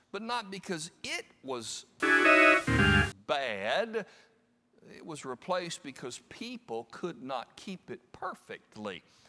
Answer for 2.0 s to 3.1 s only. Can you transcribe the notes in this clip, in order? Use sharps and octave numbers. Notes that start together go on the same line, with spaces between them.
D4 E4 F#4 G#4
D#4 E4 F#4 C#5 D#5 E5
D#2 A#2 C4
D2 G2 G#3 G4 F5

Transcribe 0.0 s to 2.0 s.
but not because it was